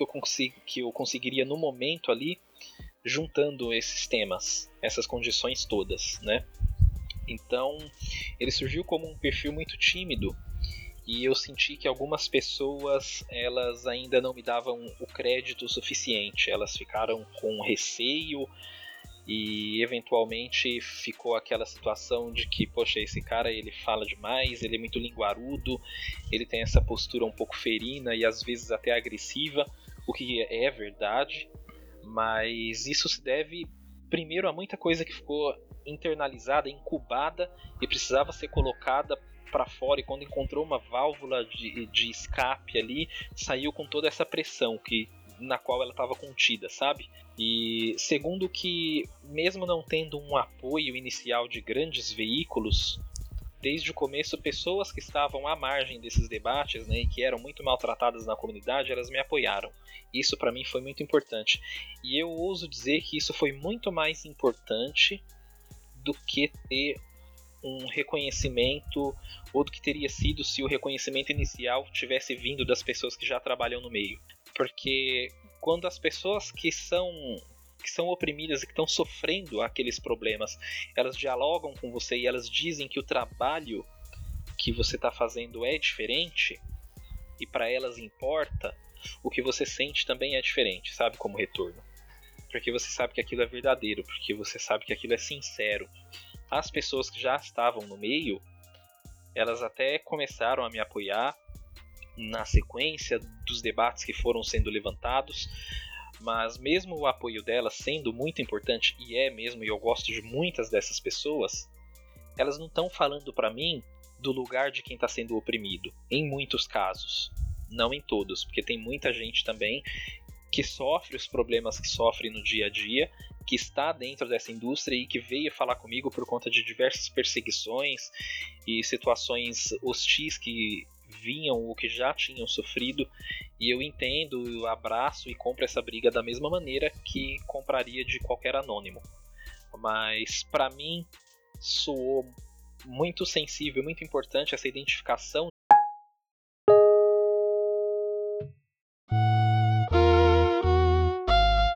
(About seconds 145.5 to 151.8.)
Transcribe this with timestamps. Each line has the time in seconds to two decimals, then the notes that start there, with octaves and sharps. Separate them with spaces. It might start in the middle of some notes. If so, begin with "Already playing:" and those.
145.71 G#5
146.68 G#4 D#5
149.11 A2 F#5
149.91 E2 F4 A#4
150.64 E2 F#4
151.28 G#1 F5